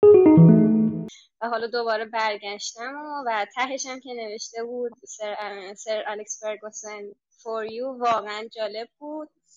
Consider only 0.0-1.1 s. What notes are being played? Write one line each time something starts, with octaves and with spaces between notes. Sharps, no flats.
G#4
F#4
D#4
E3
A3